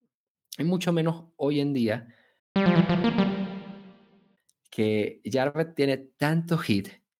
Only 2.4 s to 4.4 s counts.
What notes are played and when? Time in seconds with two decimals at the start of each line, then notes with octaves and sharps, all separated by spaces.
2.56 G3
2.66 F3
2.75 E3
2.89 F3
3.04 A#3
3.18 G3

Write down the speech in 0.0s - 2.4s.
Y mucho menos hoy en día